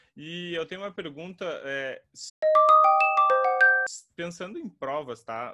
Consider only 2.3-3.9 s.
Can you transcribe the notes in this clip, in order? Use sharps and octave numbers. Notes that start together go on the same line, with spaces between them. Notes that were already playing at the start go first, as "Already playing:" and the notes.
D#5
D6
D#6
G5
E7
D6
C5
F#5
G6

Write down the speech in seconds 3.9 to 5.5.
pensando em provas, tá?